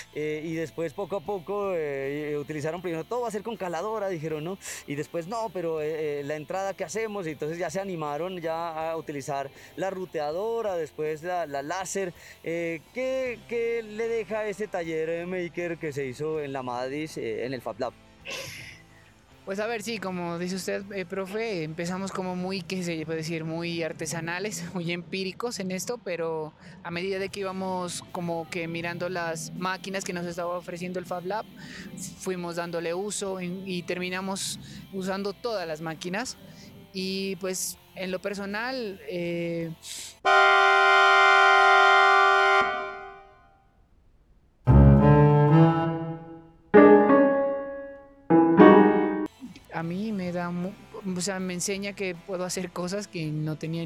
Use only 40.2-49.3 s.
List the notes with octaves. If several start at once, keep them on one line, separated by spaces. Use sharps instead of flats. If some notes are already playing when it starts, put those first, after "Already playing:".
G4 D#5 F5 F#5 C6 D6
C#2
D3
E3
G#3 D4
C#4
E3
G3 G#3 D#4 F#4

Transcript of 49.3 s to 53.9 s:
a mí me da, o sea, me enseña que puedo hacer cosas que no tenía